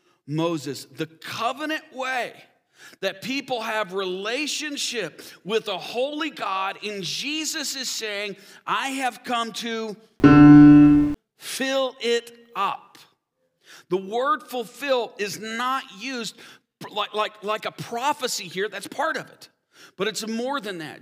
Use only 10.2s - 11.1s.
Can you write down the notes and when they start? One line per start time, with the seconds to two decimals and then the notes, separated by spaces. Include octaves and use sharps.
10.24 D3